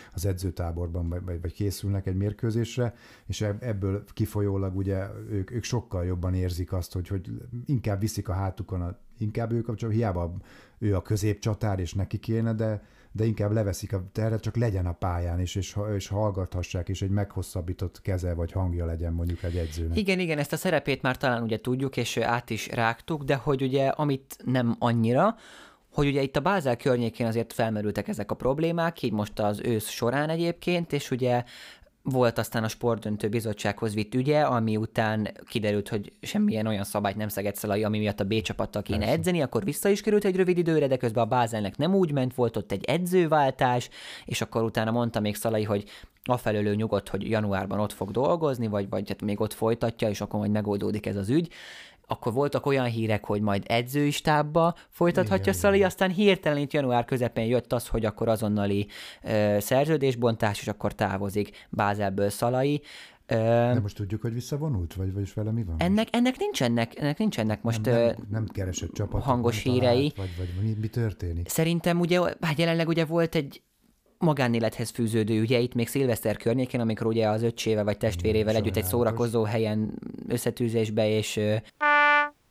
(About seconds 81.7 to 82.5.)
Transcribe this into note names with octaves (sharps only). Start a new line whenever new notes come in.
D4